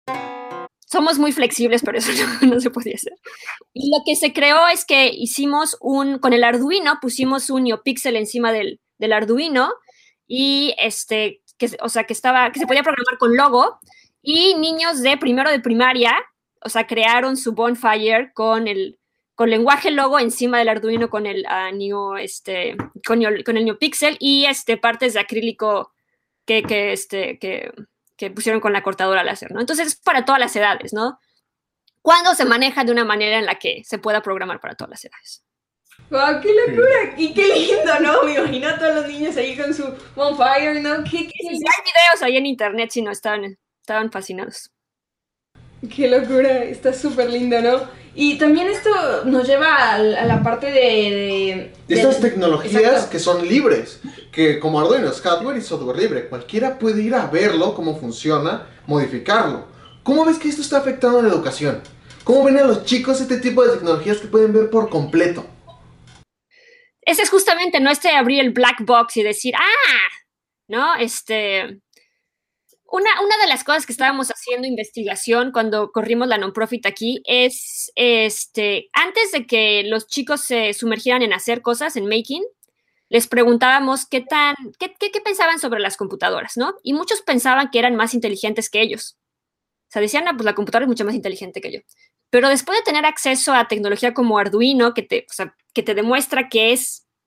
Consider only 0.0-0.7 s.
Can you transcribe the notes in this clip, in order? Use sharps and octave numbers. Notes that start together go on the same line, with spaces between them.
C4
A#2 B3 C#4
F3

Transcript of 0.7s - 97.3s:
somos muy flexibles, pero eso no, se podía hacer. Y lo que se creó es que hicimos un, con el Arduino, pusimos un NeoPixel encima del, del Arduino y este, que, o sea, que estaba, que se podía programar con logo y niños de primero de primaria, o sea, crearon su bonfire con el, con lenguaje logo encima del Arduino con el uh, Neo, este, con, con, el NeoPixel y este, partes de acrílico que, que, este, que, que pusieron con la cortadora láser, ¿no? Entonces es para todas las edades, ¿no? Cuando se maneja de una manera en la que se pueda programar para todas las edades. ¡Wow, qué locura! Y qué lindo, ¿no? Me imagino a todos los niños ahí con su bonfire, ¿no? ¿Qué, qué hay videos ahí en internet si no estaban, estaban fascinados. Qué locura, está súper lindo, ¿no? Y también esto nos lleva a, la parte de... de, Estas tecnologías que son libres, que como Arduino es hardware y software libre, cualquiera puede ir a verlo, cómo funciona, modificarlo. ¿Cómo ves que esto está afectando a la educación? ¿Cómo ven a los chicos este tipo de tecnologías que pueden ver por completo? Ese es justamente, no este abrir el black box y decir, ah, ¿no? Este, una, de las cosas que estábamos haciendo investigación cuando corrimos la non-profit aquí es, este, antes de que los chicos se sumergieran en hacer cosas, en making, les preguntábamos qué tan, qué, qué, pensaban sobre las computadoras, ¿no? Y muchos pensaban que eran más inteligentes que ellos. O sea, decían, ah, pues la computadora es mucho más inteligente que yo. pero después de tener acceso a tecnología como Arduino, que te, que te demuestra qué es